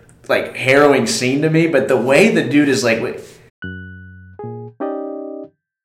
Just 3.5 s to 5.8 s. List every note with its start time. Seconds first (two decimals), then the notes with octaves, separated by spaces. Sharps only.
3.62 F#2 F#6
4.39 A#2 G#4
4.80 C#4 D#4 G4 D5 D#5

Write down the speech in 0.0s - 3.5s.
like harrowing scene to me, but the way the dude is like, Wait,